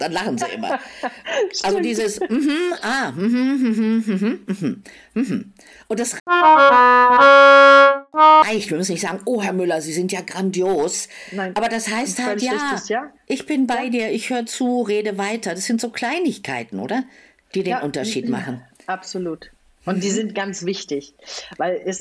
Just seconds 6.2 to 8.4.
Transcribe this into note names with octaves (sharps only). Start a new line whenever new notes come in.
F4
D#4
C#4
B3
B3
C#4
D#4